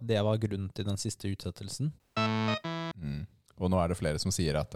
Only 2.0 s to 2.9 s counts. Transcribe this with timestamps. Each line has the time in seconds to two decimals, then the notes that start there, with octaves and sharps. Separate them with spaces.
2.17 A2 E5
2.48 D#5
2.64 E3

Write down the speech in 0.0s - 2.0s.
det var grunnen til den siste utsettelsen.